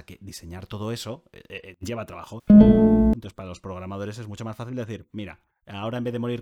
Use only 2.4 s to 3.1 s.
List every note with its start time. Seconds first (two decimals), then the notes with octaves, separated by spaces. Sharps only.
2.50 G#3
2.61 A#1 A3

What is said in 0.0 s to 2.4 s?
Que diseñar todo eso eh, eh, lleva trabajo.